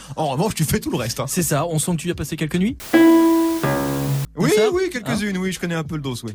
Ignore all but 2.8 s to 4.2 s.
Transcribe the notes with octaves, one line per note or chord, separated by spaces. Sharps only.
E4
C#2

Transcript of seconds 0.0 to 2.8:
En revanche, tu fais tout le reste. hein. C'est ça. On sent que tu y as passé quelques nuits.